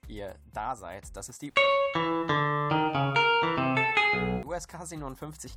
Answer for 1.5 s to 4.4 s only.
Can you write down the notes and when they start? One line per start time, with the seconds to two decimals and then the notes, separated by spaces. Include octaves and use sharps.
1.57 C#5
1.95 E3
2.29 D3
2.71 D#3
2.95 C#3
3.16 A#4
3.43 E3
3.58 C3
3.77 A4
3.97 G#4
4.13 B1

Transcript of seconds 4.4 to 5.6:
USK 57